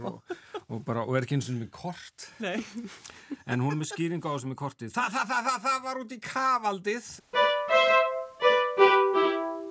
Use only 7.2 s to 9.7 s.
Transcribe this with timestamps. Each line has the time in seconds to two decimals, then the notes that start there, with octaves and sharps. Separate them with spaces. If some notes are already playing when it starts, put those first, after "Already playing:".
7.34 B4 D5
7.70 C5 E5
8.42 B4 D5
8.78 G4 B4
9.14 E4 G4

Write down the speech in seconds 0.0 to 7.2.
og, og, bara, og er ekki eins og með kort. Nei. En hún með skýringa á þessum með kortið. Þa, það, það, það, það var út í kavaldið